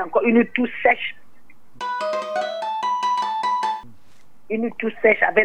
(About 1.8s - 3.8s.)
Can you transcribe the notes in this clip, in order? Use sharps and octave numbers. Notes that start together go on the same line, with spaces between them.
B4
D#5
C5
D#5
F#5
E5
A5
B5
B5
B5
A5
B5
A5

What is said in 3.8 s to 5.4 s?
Une toux sèche avec